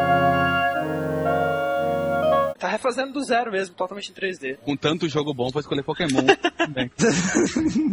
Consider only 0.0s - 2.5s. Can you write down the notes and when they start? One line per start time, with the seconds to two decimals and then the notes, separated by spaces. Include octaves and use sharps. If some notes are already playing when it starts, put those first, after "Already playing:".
Already playing: F2 C#3 F3 C4 C#5 F5
0.75 F2 D#3 A3 C4 D#4
1.23 C#5 F5
1.72 F2 D#3 A#3
2.20 D#5
2.31 C#5